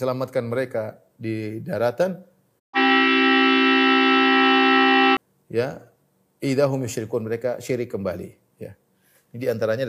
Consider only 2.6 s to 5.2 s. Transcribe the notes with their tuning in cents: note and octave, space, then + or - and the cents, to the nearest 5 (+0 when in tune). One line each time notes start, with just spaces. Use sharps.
C4 +20 E4 +0 G4 -40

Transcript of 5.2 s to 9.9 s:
ya idahum yusyrikun mereka syirik kembali ya. Ini di antaranya